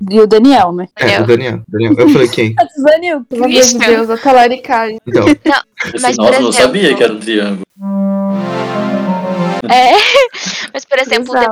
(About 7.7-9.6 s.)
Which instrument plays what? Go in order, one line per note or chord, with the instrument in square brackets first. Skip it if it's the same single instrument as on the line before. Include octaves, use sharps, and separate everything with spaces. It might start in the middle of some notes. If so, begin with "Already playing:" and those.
[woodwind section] G3
[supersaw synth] C3 F3 A3 C4 F4
[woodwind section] G#3
G3
F#3
[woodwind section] F#3 [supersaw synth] G3 C4 F4 A4
[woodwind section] F3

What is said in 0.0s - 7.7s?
E o Daniel, né? É, o Daniel. Daniel. Eu falei, quem? A Suzane e o Pelo amor de Christian. Deus, a talaricagem. Então, Mas, Nossa, por não sabia exemplo- que era um triângulo.